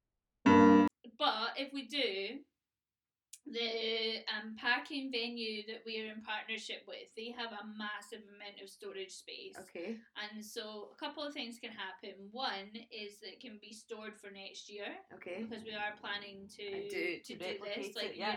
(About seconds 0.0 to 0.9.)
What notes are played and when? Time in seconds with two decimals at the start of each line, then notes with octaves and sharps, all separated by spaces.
0.46 G2 A#3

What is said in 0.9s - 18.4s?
but if we do, the um, packing venue that we are in partnership with, they have a massive amount of storage space. Okay. And so a couple of things can happen. One is that it can be stored for next year Okay. because we are planning to do- to, to do this like it, yeah.